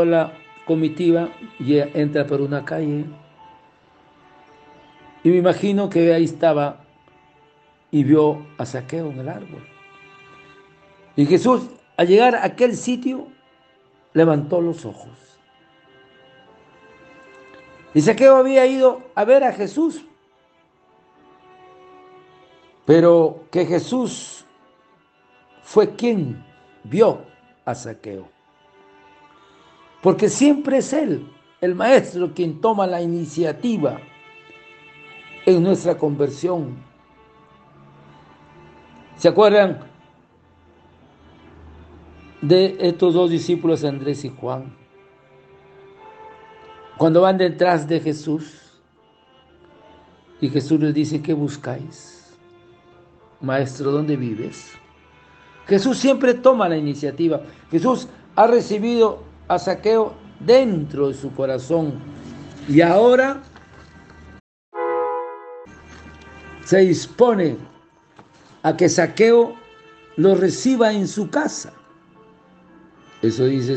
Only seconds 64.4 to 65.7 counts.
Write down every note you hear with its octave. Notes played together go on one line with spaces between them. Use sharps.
F4 G#4 B4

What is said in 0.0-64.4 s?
la comitiva entra por una calle y me imagino que ahí estaba y vio a Saqueo en el árbol. Y Jesús, al llegar a aquel sitio, levantó los ojos. Y Saqueo había ido a ver a Jesús pero que Jesús fue quien vio a Saqueo. Porque siempre es Él, el Maestro, quien toma la iniciativa en nuestra conversión. ¿Se acuerdan de estos dos discípulos, Andrés y Juan? Cuando van detrás de Jesús y Jesús les dice, ¿qué buscáis? Maestro, ¿dónde vives? Jesús siempre toma la iniciativa. Jesús ha recibido a Saqueo dentro de su corazón y ahora